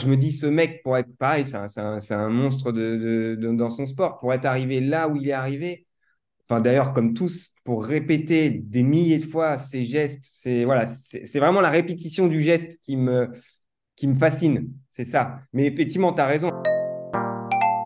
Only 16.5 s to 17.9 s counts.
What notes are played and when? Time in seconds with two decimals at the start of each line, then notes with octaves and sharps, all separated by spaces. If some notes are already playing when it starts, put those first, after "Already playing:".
Already playing: C3 F3 A3
16.65 D#5
17.13 A#2 G3 A#3
17.52 G5
17.61 F5 A5